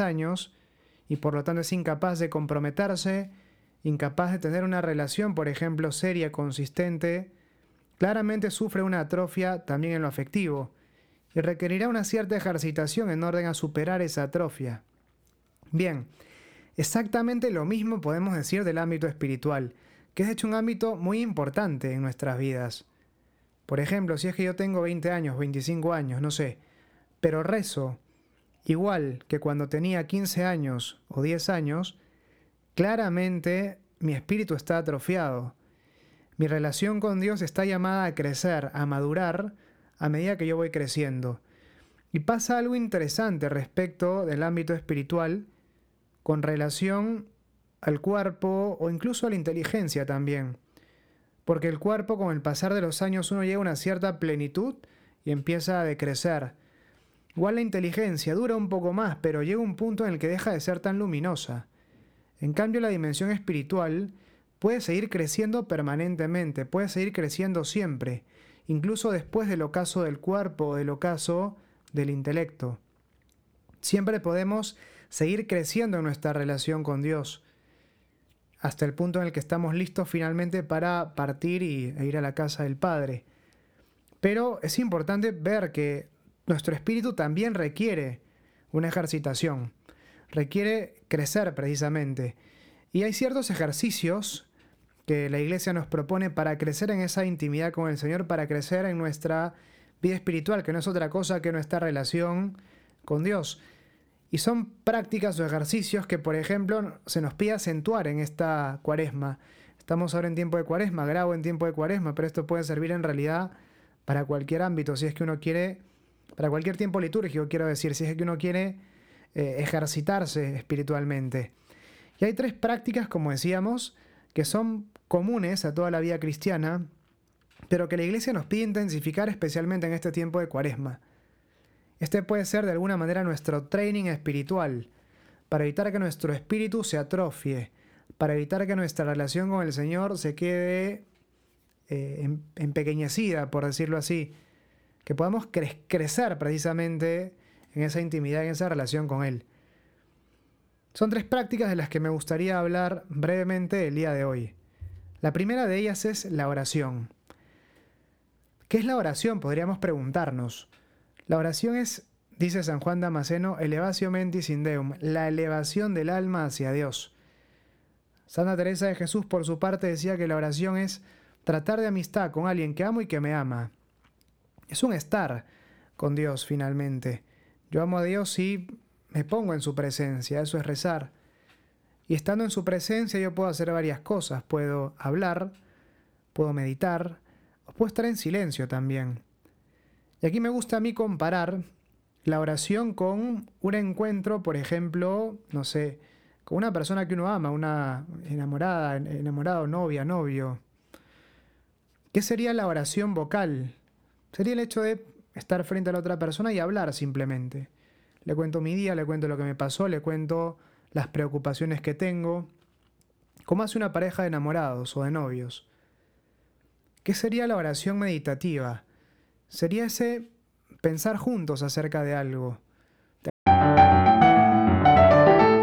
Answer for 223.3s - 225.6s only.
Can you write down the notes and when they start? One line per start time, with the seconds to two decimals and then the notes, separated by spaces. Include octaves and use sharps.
223.46 F#2 G5
223.61 D3
223.77 F#2 G5
223.91 F#2
224.06 A2 G5
224.21 E3 F#5
224.36 A2
224.52 A2
224.67 F#2
224.81 D3 F#5
224.96 F#2 E5
225.11 D3 D5
225.26 E3 G4
225.39 A2 A4